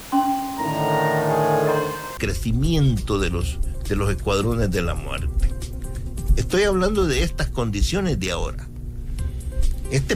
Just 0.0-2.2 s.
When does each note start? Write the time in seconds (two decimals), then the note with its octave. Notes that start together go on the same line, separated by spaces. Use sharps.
0.12 C#4 C6
0.59 A2 D3 D#3 A#5
1.26 G#4
1.67 C5 D#5 A#5 C6